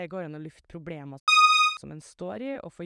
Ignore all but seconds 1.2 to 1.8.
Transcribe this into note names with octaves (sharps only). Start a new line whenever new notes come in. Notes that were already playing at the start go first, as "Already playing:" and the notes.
D#6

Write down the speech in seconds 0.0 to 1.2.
det går an å lufte problemer